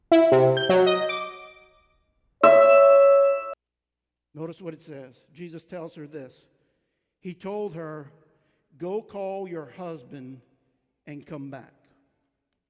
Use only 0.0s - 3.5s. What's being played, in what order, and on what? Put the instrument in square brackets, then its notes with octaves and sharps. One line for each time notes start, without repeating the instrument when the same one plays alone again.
[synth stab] E4
C3
G6
F#3
D#5
D6
[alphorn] C#5 [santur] E5